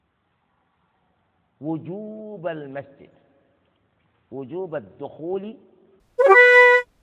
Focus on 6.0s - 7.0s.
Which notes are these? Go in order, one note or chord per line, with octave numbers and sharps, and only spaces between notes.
B4
C#5
G4
B4